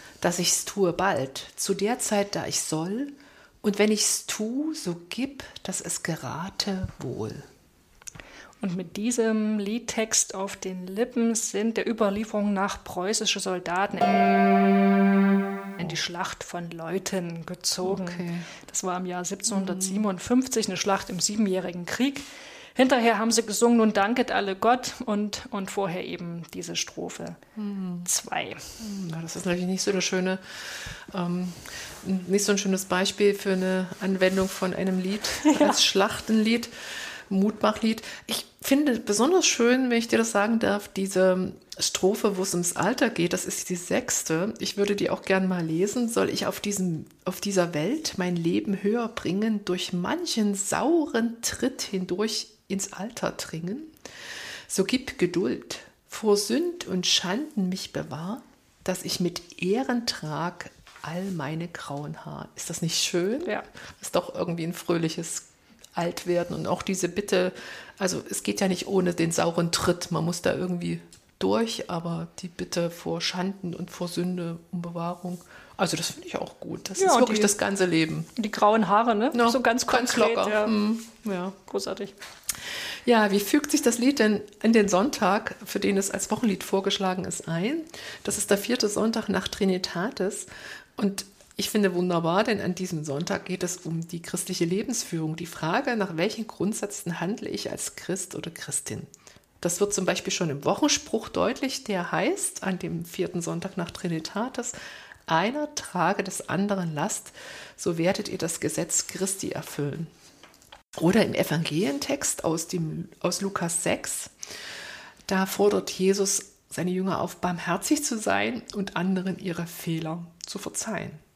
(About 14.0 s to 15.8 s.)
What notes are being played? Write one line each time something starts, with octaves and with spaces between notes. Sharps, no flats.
G3 F5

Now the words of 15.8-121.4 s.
in die Schlacht von Leuten gezogen. Okay. Das war im Jahr 1757 eine Schlacht im Siebenjährigen Krieg. Hinterher haben sie gesungen, nun danket alle Gott und, und vorher eben diese Strophe 2. Mhm. Das ist natürlich nicht so eine schöne, ähm, nicht so ein schönes Beispiel für eine Anwendung von einem Lied ja. als Schlachtenlied, Mutmachlied. Ich finde besonders schön, wenn ich dir das sagen darf, diese Strophe, wo es ums Alter geht, das ist die sechste. Ich würde die auch gern mal lesen. Soll ich auf, diesem, auf dieser Welt mein Leben höher bringen, durch manchen sauren Tritt hindurch ins Alter dringen, so gib Geduld, vor Sünd und Schanden mich bewahr, dass ich mit Ehren trag all meine grauen Haar. Ist das nicht schön? Ja. Ist doch irgendwie ein fröhliches Altwerden und auch diese Bitte, also es geht ja nicht ohne den sauren Tritt, man muss da irgendwie durch, aber die Bitte vor Schanden und vor Sünde um Bewahrung. Also das finde ich auch gut. Das ja, ist wirklich die, das ganze Leben. Die grauen Haare, ne? No, so ganz, ganz konkret, locker. Ja. Mm, ja. Großartig. Ja, wie fügt sich das Lied denn in den Sonntag, für den es als Wochenlied vorgeschlagen ist, ein? Das ist der vierte Sonntag nach Trinitatis. Und ich finde wunderbar, denn an diesem Sonntag geht es um die christliche Lebensführung. Die Frage, nach welchen Grundsätzen handle ich als Christ oder Christin? Das wird zum Beispiel schon im Wochenspruch deutlich, der heißt an dem vierten Sonntag nach Trinitatis, einer trage des anderen Last, so werdet ihr das Gesetz Christi erfüllen. Oder im Evangelientext aus, dem, aus Lukas 6, da fordert Jesus seine Jünger auf, barmherzig zu sein und anderen ihre Fehler zu verzeihen.